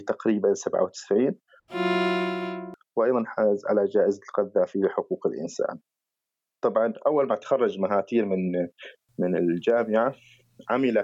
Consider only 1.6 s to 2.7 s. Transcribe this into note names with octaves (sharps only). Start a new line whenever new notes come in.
F#3 E4 F4